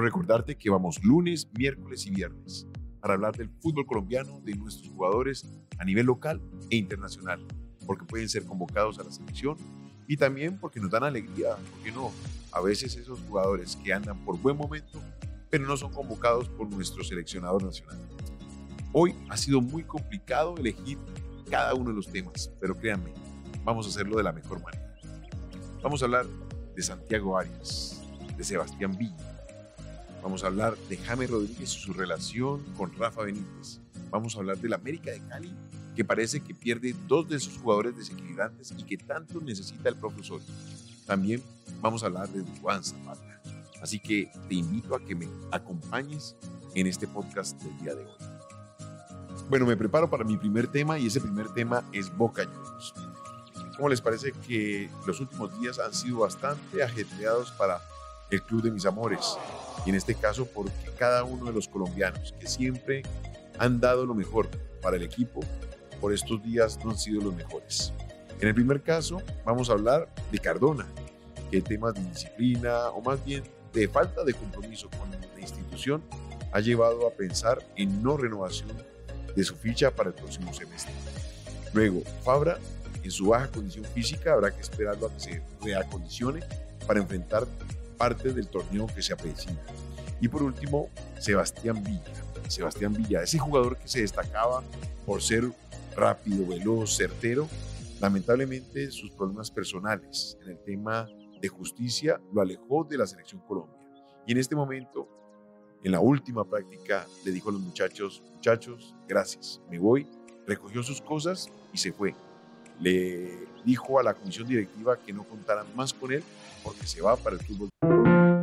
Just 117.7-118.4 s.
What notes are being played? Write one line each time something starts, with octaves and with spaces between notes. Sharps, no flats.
E3
F4
A#3
F3